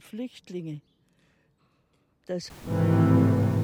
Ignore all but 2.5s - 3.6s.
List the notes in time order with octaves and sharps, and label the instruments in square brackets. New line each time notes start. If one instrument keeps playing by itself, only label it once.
[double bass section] G#1 A2 C3 D#3 E3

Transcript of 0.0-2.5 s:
Flüchtlinge. Da ist